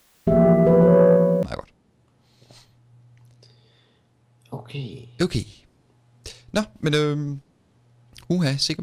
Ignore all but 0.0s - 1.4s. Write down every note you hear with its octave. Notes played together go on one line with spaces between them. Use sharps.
E3 F3 A#3 G4 E5
F3 B4
C#5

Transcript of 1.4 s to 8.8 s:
meget godt. Okay. Okay. Nå, men øhm, uha, sikkert